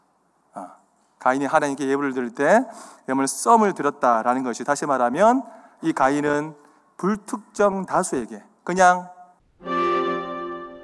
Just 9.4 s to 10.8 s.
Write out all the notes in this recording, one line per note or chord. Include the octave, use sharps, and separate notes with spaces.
F3 C4 G4 D5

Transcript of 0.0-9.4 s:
어. 가인이 하나님께 예물을 드릴 때 예물 썸을 드렸다라는 것이 다시 말하면 이 가인은 불특정 다수에게 그냥